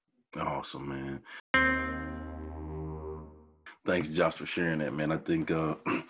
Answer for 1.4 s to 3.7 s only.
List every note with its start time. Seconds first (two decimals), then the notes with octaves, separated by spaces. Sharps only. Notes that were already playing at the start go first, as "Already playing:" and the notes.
1.54 D#2 C4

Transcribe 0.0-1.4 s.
Awesome, man.